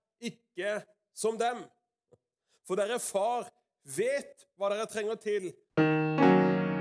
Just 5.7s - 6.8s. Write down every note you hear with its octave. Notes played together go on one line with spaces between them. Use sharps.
D#3
F#3 A#3 C#4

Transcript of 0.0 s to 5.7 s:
ikke som dem. For dere far vet hva dere trenger til